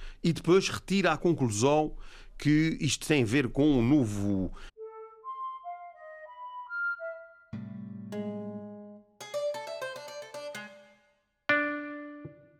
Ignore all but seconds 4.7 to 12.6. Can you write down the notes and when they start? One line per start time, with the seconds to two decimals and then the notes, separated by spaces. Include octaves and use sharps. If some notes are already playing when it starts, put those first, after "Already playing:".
4.77 A4
5.24 C6
5.64 F5
5.93 D#5
6.27 B5
6.68 F6
6.99 E5
7.53 A2 C3 G3
8.12 G#3
9.21 G#4
9.34 D5
9.54 A4
9.67 E5
9.82 C5
9.96 D4
10.08 D5
10.22 A4
10.34 D4
10.55 G#3
11.49 D4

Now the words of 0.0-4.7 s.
e depois retira a conclusão que isto tem a ver com um novo